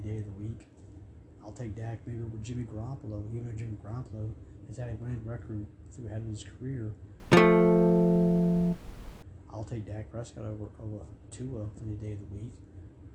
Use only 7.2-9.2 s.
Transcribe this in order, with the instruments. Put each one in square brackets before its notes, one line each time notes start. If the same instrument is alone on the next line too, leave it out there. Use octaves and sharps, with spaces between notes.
[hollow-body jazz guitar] F3 A3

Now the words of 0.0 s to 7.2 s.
day of the week. I'll take Dak maybe over Jimmy Garoppolo, even though Jimmy Garoppolo has had a winning record through throughout his career.